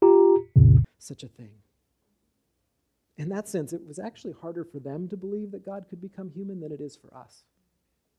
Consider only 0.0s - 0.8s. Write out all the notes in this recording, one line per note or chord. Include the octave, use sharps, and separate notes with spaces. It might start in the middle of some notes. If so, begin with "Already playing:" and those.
F4 G4 A#5
C2 F2 A#2 C#3